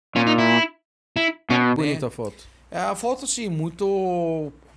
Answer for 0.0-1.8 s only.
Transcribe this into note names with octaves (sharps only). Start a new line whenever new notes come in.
A#2 C#4
D#4
E4
E4
B2 C#4